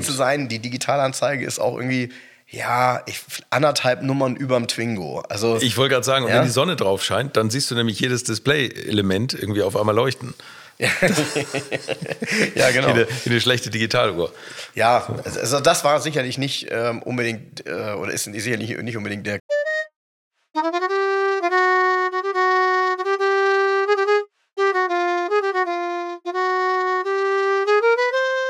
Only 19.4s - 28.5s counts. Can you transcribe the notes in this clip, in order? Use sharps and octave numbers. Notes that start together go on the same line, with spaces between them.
D5
D#5
D#4
E4
F4
F#4
G4
F4
F#4
F#4
G4
F#4
F#4
G4
G4
G#4
G4
G#4
G4
F#4
F4
G#4
G4
F#4
F4
F4
F#4
G4
G#4
A#4
B4
C5